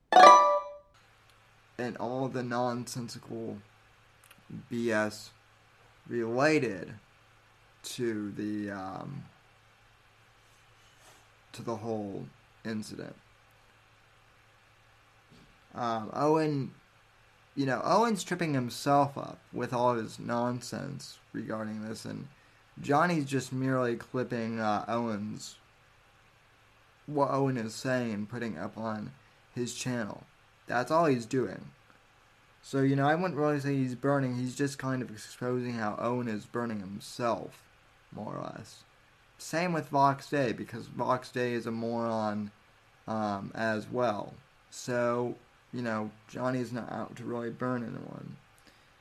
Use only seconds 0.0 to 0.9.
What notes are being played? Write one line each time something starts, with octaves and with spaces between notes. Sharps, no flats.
D5 F#5 G#5 A5 B5